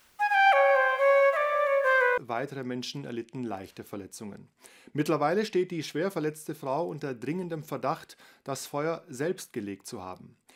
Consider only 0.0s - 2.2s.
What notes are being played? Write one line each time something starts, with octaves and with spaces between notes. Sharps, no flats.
G#5
G#5
G5
C#5
C5
C#5
E5
D5
C#5
C5
B4